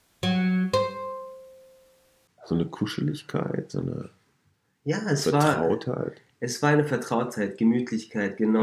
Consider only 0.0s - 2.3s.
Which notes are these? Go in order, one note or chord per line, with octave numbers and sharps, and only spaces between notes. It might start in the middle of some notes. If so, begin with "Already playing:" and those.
F#3
C5